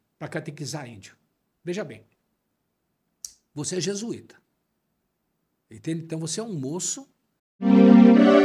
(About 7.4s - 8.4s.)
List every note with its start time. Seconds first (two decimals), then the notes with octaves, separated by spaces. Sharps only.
7.59 G3 A#3 C4
8.11 D4 G4 C#5 D5 E5 F#5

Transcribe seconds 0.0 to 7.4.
para catequizar índio? Veja bem, você é jesuíta. Entende? Então você é um moço